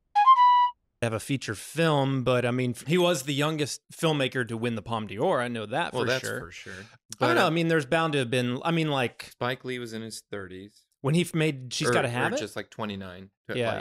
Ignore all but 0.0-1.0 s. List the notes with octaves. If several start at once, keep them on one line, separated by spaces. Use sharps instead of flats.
G#5
C6
B5